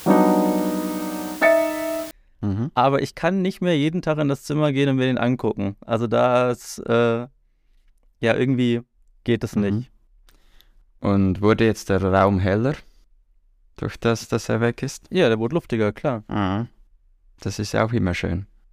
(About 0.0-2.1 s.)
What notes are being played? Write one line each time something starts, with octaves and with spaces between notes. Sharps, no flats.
F#3 G3 B3 D4 D#4
D#4 D#5 E5 A6 C#7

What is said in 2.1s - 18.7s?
Mhm. aber ich kann nicht mehr jeden Tag in das Zimmer gehen und mir den angucken. Also da ist, äh, ja, irgendwie geht es Mhm. nicht. Und wurde jetzt der Raum heller, durch das, dass er weg ist? Ja, der wurde luftiger, klar. Mhm. Das ist auch immer schön.